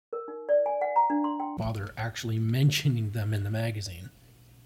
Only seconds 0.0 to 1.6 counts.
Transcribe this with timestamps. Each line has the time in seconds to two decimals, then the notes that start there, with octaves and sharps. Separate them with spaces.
0.13 A#4
0.28 D#4
0.49 D5
0.66 G#5
0.81 F#5
0.96 A#5
1.10 D4
1.24 C6
1.40 G5